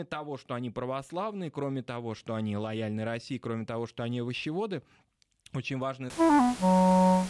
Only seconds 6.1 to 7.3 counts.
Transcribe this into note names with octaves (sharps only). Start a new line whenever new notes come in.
E4
D4
B3
F#3